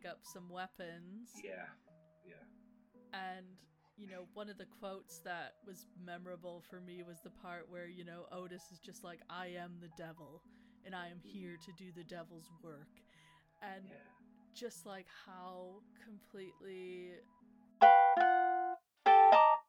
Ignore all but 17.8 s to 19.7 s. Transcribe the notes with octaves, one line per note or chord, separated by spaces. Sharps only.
B4 F5 G5 C#6
F4 F#5
G4 A4 G5 A5
D#5 A5 A#5 D6